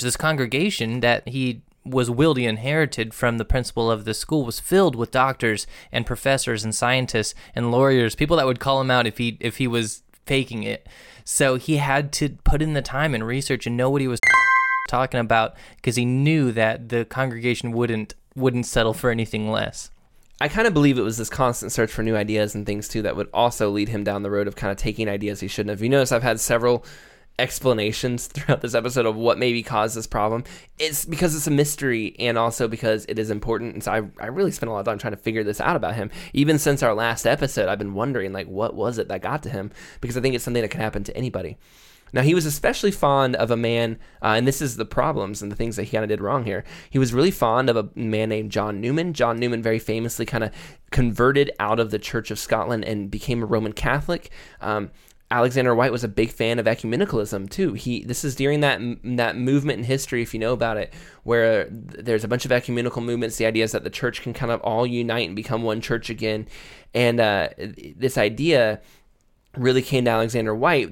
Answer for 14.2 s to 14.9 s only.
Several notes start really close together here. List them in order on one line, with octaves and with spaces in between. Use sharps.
C7 B6 G6 C6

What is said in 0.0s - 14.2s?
This congregation that he was willingly inherited from the principal of the school was filled with doctors and professors and scientists and lawyers, people that would call him out if he if he was faking it. So he had to put in the time and research and know what he was